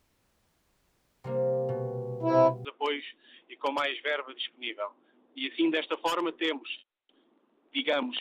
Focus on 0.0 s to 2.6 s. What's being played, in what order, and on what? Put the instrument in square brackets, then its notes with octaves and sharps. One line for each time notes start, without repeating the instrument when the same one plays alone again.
[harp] C3 G3 A#3
B2
[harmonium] C3 E4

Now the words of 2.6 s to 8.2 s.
apoios e com mais verba disponível. E assim, desta forma, temos, digamos,